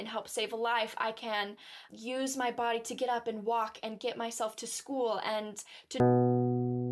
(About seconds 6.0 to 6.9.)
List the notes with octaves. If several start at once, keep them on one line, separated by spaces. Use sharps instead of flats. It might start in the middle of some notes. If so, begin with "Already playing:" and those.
Already playing: B2